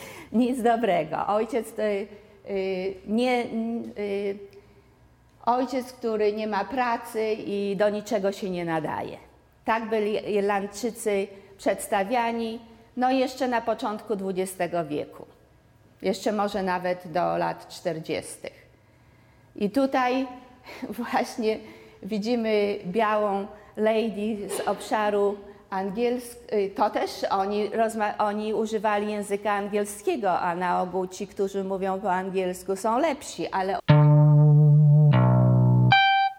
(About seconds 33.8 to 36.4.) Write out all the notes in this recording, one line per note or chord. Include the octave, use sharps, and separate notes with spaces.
D3
B1
G5